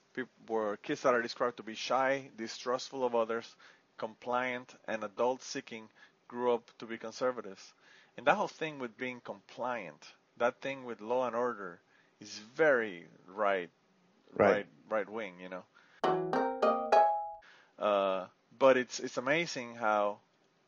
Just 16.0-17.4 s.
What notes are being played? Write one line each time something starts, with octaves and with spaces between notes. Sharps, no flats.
E3 F#3
C4 A#4
A#3 C4 D#5
C#5 E5 G#5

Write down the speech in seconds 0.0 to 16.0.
peop were kids that are described to be shy, distrustful of others, compliant, and adult-seeking grew up to be conservatives. And that whole thing with being compliant, that thing with law and order, is very right, Right. right, right wing, you know.